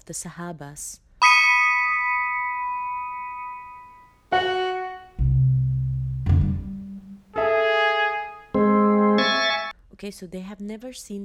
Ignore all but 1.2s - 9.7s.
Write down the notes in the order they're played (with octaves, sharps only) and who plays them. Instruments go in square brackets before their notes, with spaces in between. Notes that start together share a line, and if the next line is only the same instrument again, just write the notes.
[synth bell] B5 D#6 B6 C#7 D#7
[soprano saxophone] F#4 [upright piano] F#5
[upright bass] C2
F2 D3
G3
[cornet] G#4 [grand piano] A4 E5
[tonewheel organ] G#3 C4
E5 G#5 C#6 A6